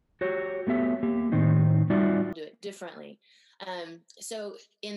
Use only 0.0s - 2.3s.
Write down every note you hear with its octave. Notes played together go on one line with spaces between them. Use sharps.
F#4 G4 C#5
A3 B3 G4 E5
A#3 G4
A2 D#3 C4 D#4
G3 D#4 F4 F#4 D5 E5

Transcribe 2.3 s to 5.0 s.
do it differently. Um, so in